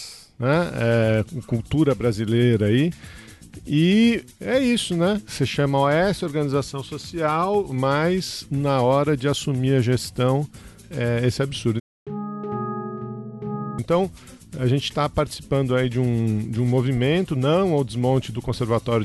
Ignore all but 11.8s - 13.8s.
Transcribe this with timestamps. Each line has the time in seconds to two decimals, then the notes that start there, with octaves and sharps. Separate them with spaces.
12.07 D3 G#3 G#4
12.44 G#4
12.52 B2 A3 F#4
12.98 B2 A3
13.42 C#3 E3 G#3 G#4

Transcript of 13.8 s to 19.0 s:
Então, a gente está participando aí de um, de um movimento, não ao desmonte do Conservatório